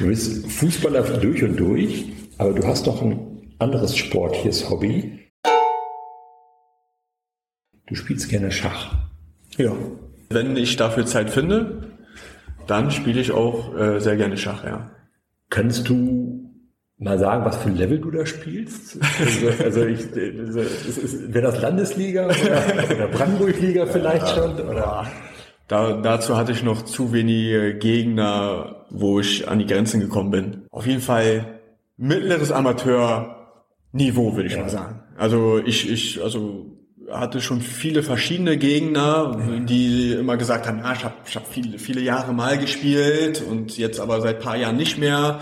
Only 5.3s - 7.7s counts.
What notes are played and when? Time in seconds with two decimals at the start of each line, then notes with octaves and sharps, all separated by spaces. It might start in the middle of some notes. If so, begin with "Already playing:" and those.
5.45 A4 A#4 F#5